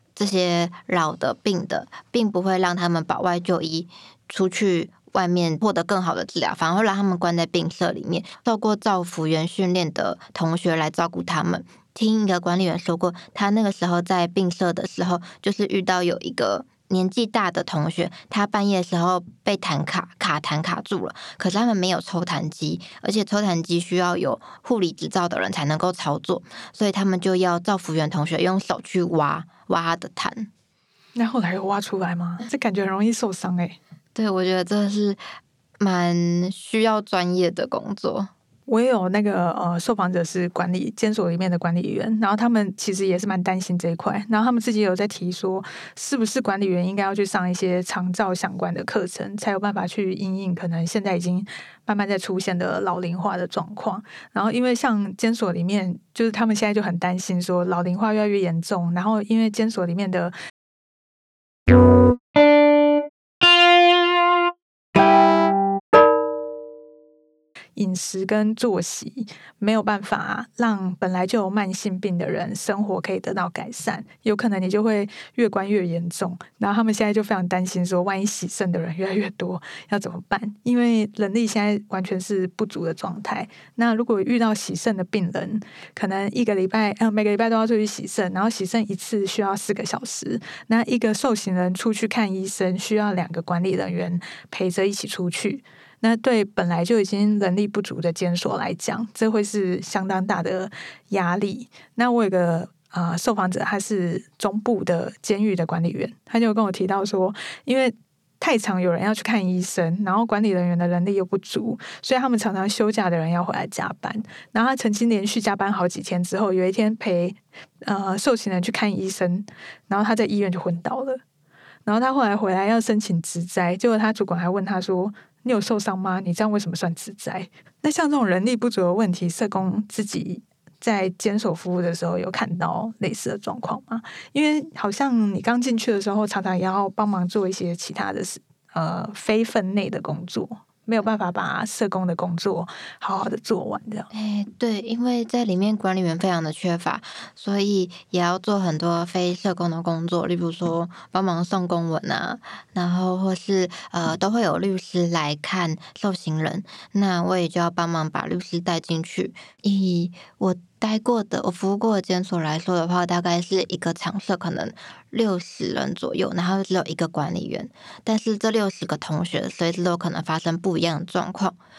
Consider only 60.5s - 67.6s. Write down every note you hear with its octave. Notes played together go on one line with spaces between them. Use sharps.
F#2 B3
D4
F4
G3 E4 G5 G#5 D#7
D#4 A#4 D5 B5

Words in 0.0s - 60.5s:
这些老的病的，并不会让他们保外就医出去。外面获得更好的治疗，反而会让他们关在病舍里面，透过造福员训练的同学来照顾他们。听一个管理员说过，他那个时候在病舍的时候，就是遇到有一个年纪大的同学，他半夜时候被痰卡卡痰卡住了，可是他们没有抽痰机，而且抽痰机需要有护理执照的人才能够操作，所以他们就要造福员同学用手去挖挖他的痰。那后来有挖出来吗？这感觉很容易受伤诶。对，我觉得这是蛮需要专业的工作。我也有那个呃，受访者是管理监所里面的管理员，然后他们其实也是蛮担心这一块，然后他们自己有在提说，是不是管理员应该要去上一些长照相关的课程，才有办法去应应可能现在已经慢慢在出现的老龄化的状况。然后因为像监所里面。就是他们现在就很担心，说老龄化越来越严重，然后因为监所里面的